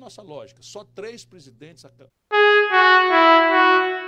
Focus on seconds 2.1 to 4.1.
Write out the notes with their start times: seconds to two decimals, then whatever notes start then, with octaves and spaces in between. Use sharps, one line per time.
2.33 G#4
2.72 F#4
3.12 E4
3.51 F#4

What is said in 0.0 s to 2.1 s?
nossa lógica. Só três presidentes